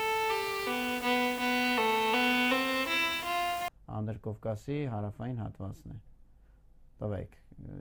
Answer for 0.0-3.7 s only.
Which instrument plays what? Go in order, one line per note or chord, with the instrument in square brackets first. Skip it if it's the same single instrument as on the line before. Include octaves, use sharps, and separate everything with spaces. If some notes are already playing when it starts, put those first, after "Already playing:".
Already playing: [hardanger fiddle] A4
G4
B3
B3
B3
A3
B3
C4
E4
F4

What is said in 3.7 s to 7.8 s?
Անդրկովկասի հարավային հատվածն է տվեք,